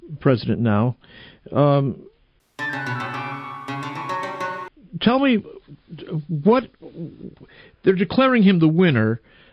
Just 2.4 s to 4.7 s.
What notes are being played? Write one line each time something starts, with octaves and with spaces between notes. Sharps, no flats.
D3 A6
G6
C#3
F#6
B2
A2 E6
C#3 D6
C#6
C#3 C#6
D3
E3 C#6
F#3
G3
F#3 F#6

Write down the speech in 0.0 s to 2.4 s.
president now. Um,